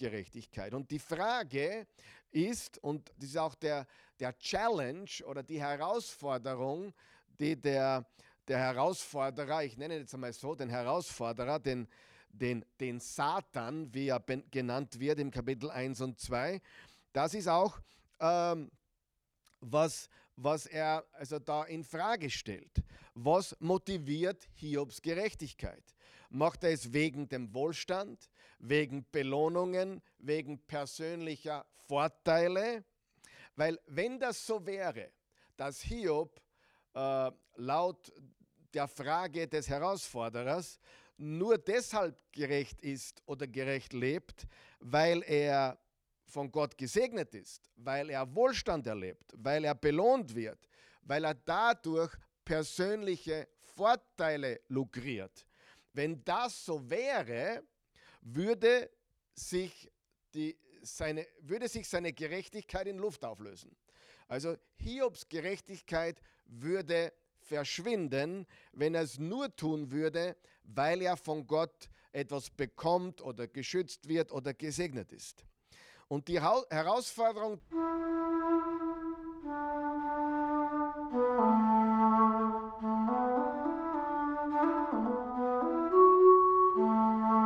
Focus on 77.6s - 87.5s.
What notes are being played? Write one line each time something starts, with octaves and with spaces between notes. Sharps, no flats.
E4
D4
D4
B3
A3
A3
B3
D4
E4
D4
D4
E4
D4
A3
B3
B3
E4
F#4
F#4
A3